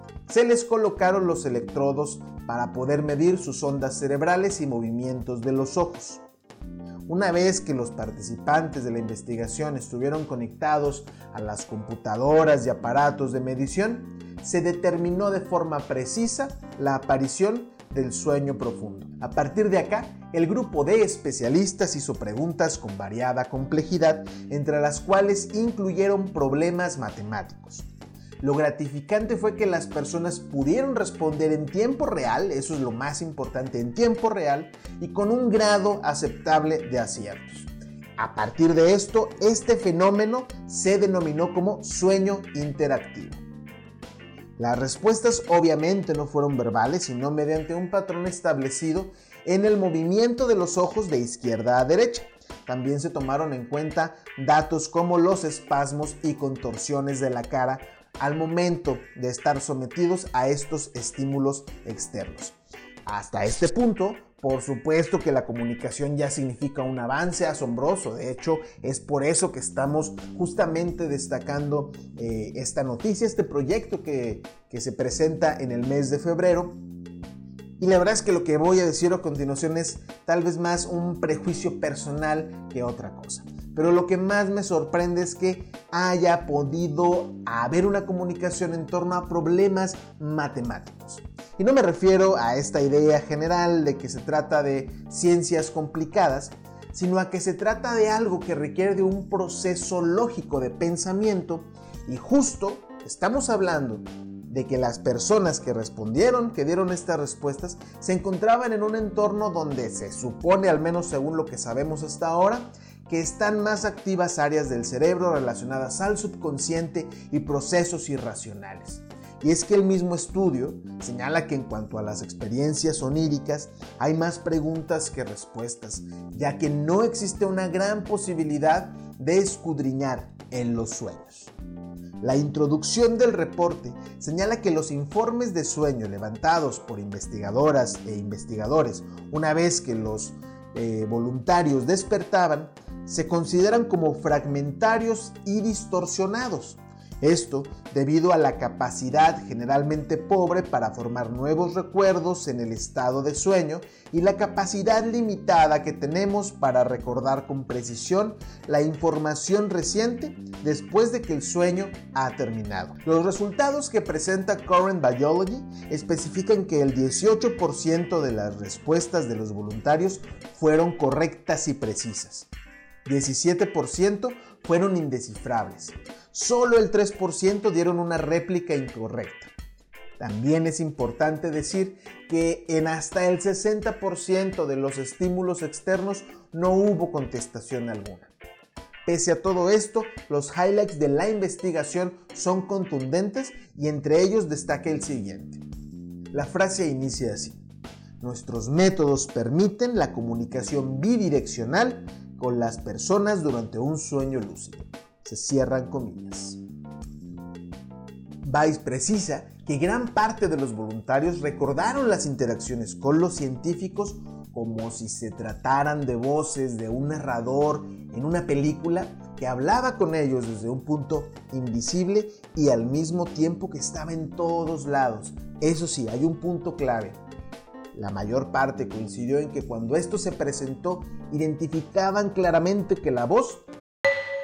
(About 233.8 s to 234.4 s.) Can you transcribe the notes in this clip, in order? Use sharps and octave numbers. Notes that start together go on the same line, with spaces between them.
C#5